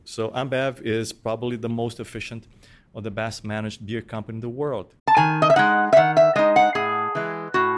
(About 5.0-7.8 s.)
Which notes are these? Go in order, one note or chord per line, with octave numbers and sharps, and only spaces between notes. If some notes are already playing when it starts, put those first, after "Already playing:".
A5
D#3 G#5
D#5
E5
G#3 D#4 F#5
E5
D#3 F#5
E5
G#3 D#4 D#5
F#5
A2 G#4
E3 G#3
A2 F#4